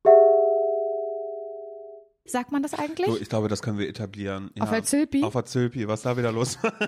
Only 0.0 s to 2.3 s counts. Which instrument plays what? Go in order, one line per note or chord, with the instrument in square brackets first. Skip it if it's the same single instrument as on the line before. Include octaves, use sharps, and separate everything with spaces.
[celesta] G4 G#4 E5 F#5